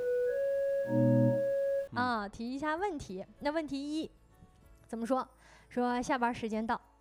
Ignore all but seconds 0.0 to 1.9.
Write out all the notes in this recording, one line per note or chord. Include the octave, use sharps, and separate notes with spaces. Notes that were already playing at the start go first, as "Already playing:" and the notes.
Already playing: B4
C#5
B2 G#3 B3 D#4 C#5